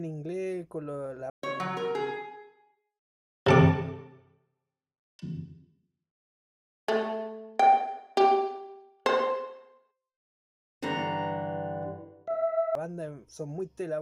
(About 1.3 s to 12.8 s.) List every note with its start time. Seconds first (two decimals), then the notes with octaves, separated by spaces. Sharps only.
1.43 C#5
1.60 F#3
1.77 A#4
1.95 G#4
3.47 C3 A4 D6
6.88 A3
7.59 G5
8.17 G4
9.06 C5
10.82 G2 D3 E3 A#5
12.27 E5